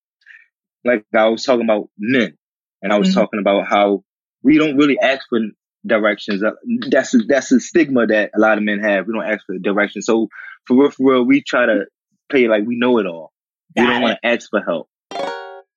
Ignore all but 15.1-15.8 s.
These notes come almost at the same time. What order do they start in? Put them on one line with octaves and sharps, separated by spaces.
G4 F5 C#5 F#5 A#4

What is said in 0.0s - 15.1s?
Like I was talking about men and I was mm-hmm. talking about how we don't really ask for directions. Uh, that's a, that's a stigma that a lot of men have. We don't ask for directions. So for real, for real, we try to play like we know it all. Got we don't want to ask for help.